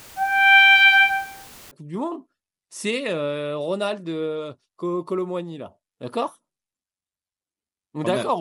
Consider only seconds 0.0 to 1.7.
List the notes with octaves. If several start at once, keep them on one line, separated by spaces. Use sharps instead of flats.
G5